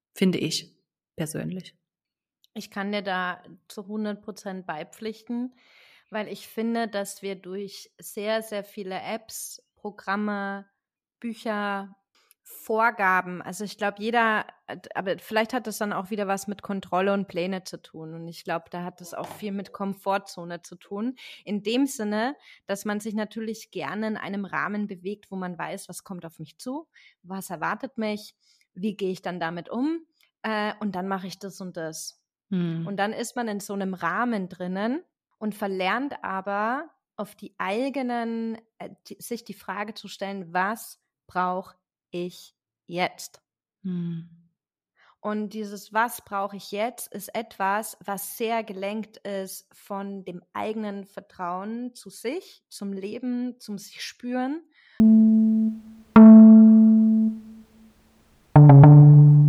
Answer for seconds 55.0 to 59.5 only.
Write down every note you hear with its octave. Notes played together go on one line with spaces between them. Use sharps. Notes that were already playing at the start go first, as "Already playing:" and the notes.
Already playing: A3
A3
D3
C#3
D3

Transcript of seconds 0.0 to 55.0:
Finde ich persönlich. Ich kann dir da zu 100 Prozent beipflichten, weil ich finde, dass wir durch sehr, sehr viele Apps, Programme, Bücher, Vorgaben. Also ich glaube, jeder, aber vielleicht hat das dann auch wieder was mit Kontrolle und Pläne zu tun. Und ich glaube, da hat das auch viel mit Komfortzone zu tun. In dem Sinne, dass man sich natürlich gerne in einem Rahmen bewegt, wo man weiß, was kommt auf mich zu, was erwartet mich, wie gehe ich dann damit um äh, und dann mache ich das und das. Hm. Und dann ist man in so einem Rahmen drinnen und verlernt aber auf die eigenen, äh, die, sich die Frage zu stellen, was brauche ich jetzt? Hm. Und dieses Was brauche ich jetzt ist etwas, was sehr gelenkt ist von dem eigenen Vertrauen zu sich, zum Leben, zum sich spüren.